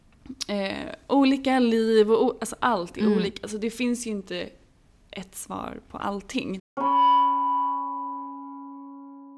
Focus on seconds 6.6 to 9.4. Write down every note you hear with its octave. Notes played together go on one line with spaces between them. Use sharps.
C#4 B5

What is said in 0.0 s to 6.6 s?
eh, olika liv och alltså allt är Mm. olika. Alltså det finns ju inte ett svar på allting.